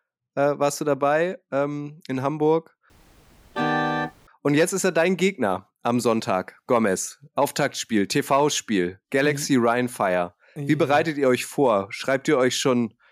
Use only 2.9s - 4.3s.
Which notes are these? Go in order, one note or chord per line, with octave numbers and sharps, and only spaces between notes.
D#3 B3 G4 D5 G5 A5